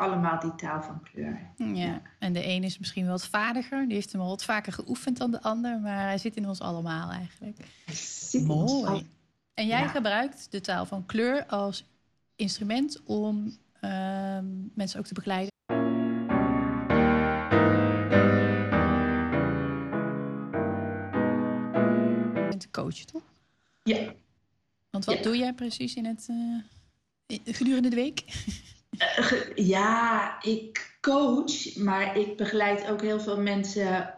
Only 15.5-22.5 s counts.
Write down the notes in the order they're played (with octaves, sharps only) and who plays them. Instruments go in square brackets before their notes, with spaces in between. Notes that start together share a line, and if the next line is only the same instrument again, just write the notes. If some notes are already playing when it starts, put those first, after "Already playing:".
[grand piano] A#2 A#3 C#4 E4
C#2 B2 G3 C#4
D#2 D#3 G3 A#3
G#2 E3 A#3 D#4
G#2 G3 B3
E2 D#3 G3
C#3 E3 G3
C#3 E3 G#3
G2 D#3 A#3 E4
B2 G#3 B3 D#4
A#2 G#3 B3 E4
E3 G3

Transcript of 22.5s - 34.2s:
en te coachen, toch? Ja. Want wat doe jij precies in het, uh, gedurende de week? Uh, ja, ik coach, maar ik begeleid ook heel veel mensen